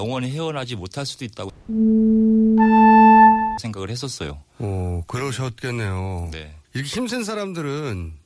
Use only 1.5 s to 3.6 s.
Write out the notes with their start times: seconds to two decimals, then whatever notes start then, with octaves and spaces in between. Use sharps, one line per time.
1.69 A3
2.60 A5